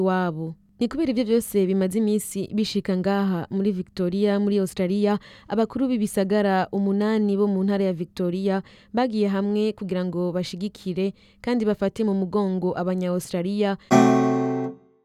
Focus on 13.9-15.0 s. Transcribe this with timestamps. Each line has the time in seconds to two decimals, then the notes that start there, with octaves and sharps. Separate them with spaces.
13.91 C3 F#3 A3